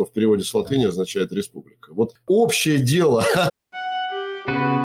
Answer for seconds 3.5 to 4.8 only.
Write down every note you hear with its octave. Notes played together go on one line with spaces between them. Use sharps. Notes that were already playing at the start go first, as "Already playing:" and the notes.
F#5
G4
C#3 B3 F#4 B4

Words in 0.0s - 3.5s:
в переводе с латыни означает республика. Вот общее дело